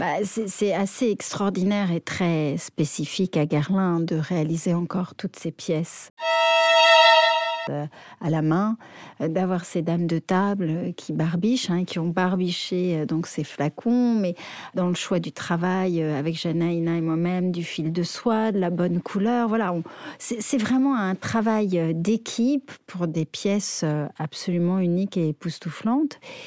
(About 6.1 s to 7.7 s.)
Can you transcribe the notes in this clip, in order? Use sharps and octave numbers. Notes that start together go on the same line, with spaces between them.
E5 A#5